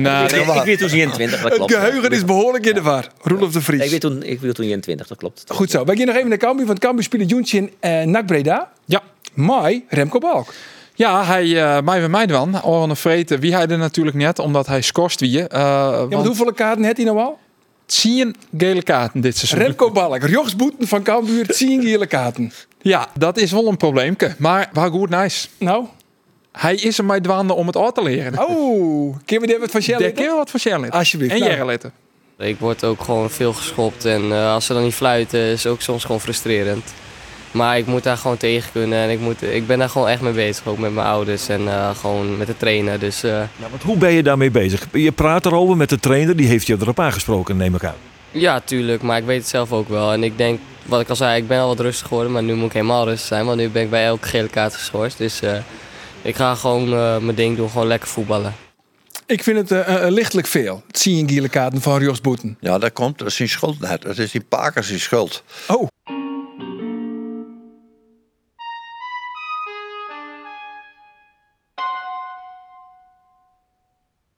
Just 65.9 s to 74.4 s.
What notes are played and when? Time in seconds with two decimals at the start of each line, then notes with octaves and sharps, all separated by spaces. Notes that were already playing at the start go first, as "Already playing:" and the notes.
66.07 C4 C#4 A#4 D5 G#5 A#5
66.58 F#2 B2 F#4 G4 A#5
66.79 A#3 D4 A4
68.60 A#5
69.01 B5
69.35 D#6
69.66 G#4
70.09 D4
70.45 G#5
71.78 F#5 C6